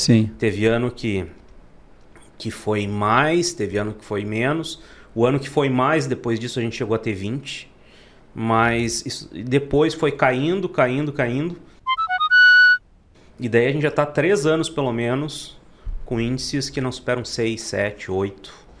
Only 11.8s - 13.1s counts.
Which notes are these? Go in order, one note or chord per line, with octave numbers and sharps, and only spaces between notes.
C6
E6
F#5
D#6
F#6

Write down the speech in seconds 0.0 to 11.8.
Sim. Teve ano que, que foi mais, teve ano que foi menos. O ano que foi mais, depois disso a gente chegou a ter 20. Mas isso, depois foi caindo, caindo, caindo.